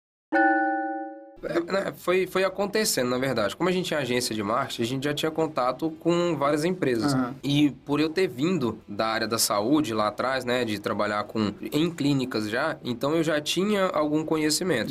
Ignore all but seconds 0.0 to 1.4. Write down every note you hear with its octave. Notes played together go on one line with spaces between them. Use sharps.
D#4 E4 C#5 G5 F#6 A6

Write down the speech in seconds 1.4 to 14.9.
É, né? Foi, foi acontecendo, na verdade. Como a gente é agência de marketing, a gente já tinha contato com várias empresas. Uhum. E por eu ter vindo da área da saúde lá atrás, né, de trabalhar com em clínicas já, então eu já tinha algum conhecimento.